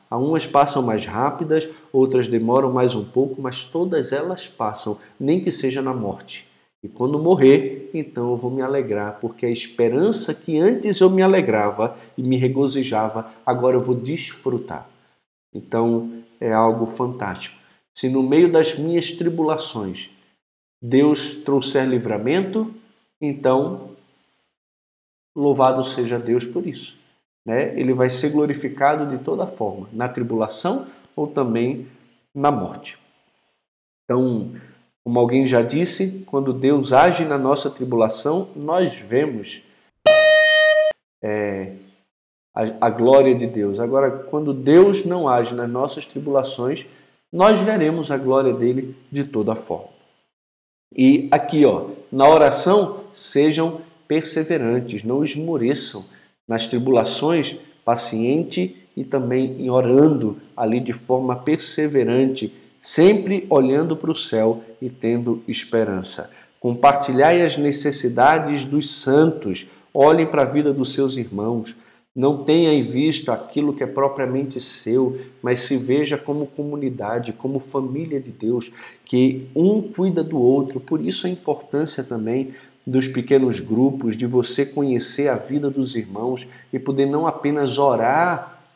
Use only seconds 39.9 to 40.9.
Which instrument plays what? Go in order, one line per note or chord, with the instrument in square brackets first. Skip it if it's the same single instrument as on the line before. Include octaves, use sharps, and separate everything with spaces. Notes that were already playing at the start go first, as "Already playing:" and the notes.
[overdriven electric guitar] D#5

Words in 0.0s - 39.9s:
Umas passam mais rápidas, outras demoram mais um pouco, mas todas elas passam, nem que seja na morte. E quando morrer, então eu vou me alegrar, porque a esperança que antes eu me alegrava e me regozijava, agora eu vou desfrutar. Então é algo fantástico. Se no meio das minhas tribulações Deus trouxer livramento, então louvado seja Deus por isso. Né? Ele vai ser glorificado de toda forma, na tribulação ou também na morte. Então, como alguém já disse, quando Deus age na nossa tribulação, nós vemos